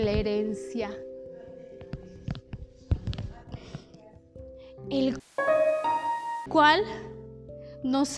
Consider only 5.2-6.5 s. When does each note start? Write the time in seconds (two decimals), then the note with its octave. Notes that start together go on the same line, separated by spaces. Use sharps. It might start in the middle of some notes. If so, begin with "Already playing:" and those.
5.38 C#5
5.48 D#5
5.84 A#5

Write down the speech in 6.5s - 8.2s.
cual nos